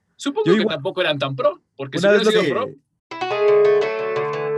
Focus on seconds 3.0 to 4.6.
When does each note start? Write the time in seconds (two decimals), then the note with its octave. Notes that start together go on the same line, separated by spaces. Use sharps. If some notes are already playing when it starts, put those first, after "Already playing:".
3.11 E4
3.21 F#4
3.31 G#3 A3 G#4
3.48 D3
3.65 A3
3.81 F#3 A3 A4
3.99 D3
4.16 D3
4.33 E3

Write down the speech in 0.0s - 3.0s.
Supongo que tampoco eran tan pro, porque si hubieran sido pro,